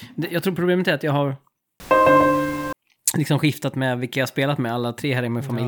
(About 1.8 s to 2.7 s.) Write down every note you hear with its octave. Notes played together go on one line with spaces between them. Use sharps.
D#4 C5
D3 C5
C5